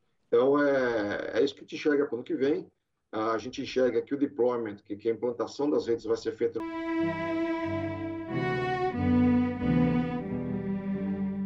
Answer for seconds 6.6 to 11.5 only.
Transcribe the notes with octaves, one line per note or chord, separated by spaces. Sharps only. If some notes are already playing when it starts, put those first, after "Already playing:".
Already playing: E4
G2 E3
G2 D3
D2 C3 E3 F#4
F#2 D3 B3
D2 C3 E3 B3
E2 B2 G3
F#2 D3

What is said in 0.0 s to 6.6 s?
Então, é, é isso que gente enxerga para o ano que vem. A gente enxerga que o deployment, que, que a implantação das redes vai ser feita